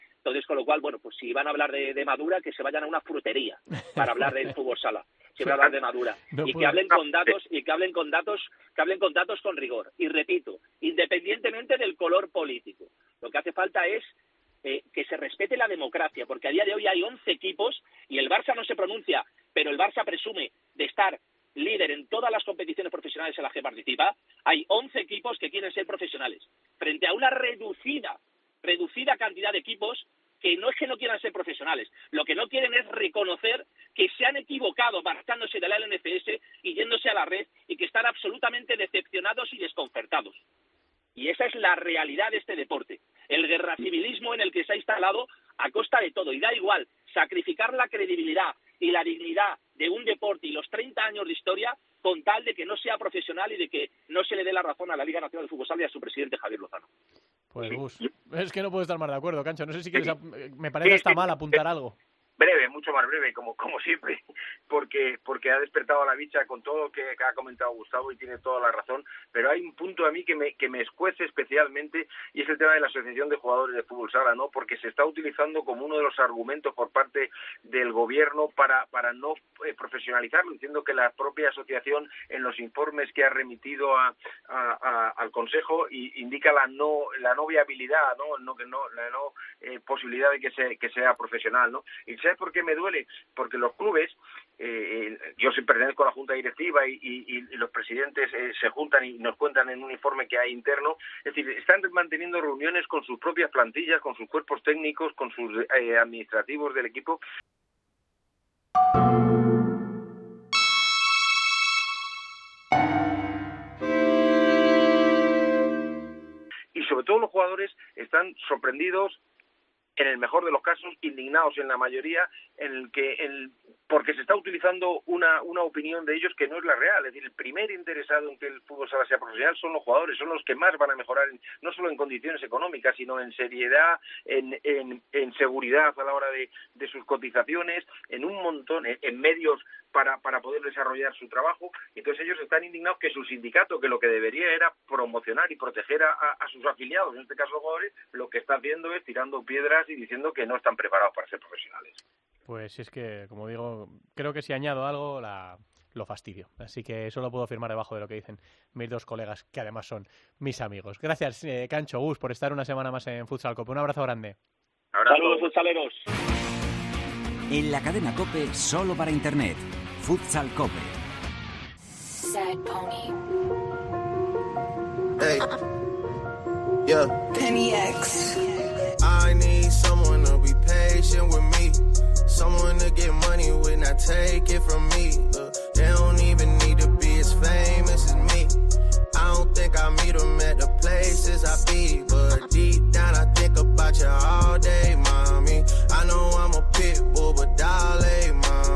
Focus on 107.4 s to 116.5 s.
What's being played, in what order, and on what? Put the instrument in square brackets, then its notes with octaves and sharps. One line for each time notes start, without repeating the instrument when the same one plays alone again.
[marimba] F#5 D6
[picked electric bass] B2 F#3 G#3 [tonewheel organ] A#3 F4 A4
[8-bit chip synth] C#6 E6
[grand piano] C#2 G2 D#3 [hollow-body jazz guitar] F#5
[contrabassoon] D#2 [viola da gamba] E4 [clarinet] G4 [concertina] C5